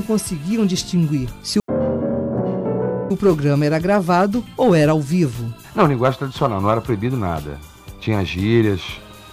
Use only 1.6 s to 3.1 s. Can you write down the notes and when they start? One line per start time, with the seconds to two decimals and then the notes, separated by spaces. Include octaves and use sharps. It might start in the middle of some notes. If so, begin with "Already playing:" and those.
1.68 F1 D#2 D#3 G3 C5
2.00 F1 D#2 D#3 G3 C#5
2.33 C2 B2 F#3
2.65 C2 B2 F#3 A4
2.82 B4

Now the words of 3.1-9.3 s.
o programa era gravado ou era ao vivo. Não, linguagem tradicional, não era proibido nada. Tinha gírias,